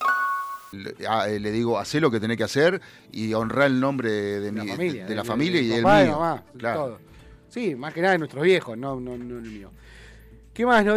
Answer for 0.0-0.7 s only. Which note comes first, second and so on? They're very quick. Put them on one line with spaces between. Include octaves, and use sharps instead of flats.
D#6 C#6 F#6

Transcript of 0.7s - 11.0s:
le, eh, le digo, hacé lo que tenés que hacer y honrar el nombre de, mi, familia. de la de- familia de y el papá, de mío. mamá, Claro. todo. Sí, más que nada de nuestros viejos, no, no, no el mío. ¿Qué más nos